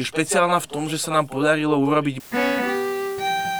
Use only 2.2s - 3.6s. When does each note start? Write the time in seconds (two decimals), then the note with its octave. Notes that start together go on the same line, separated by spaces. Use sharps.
2.32 B3 C#4
2.66 G4
3.21 G5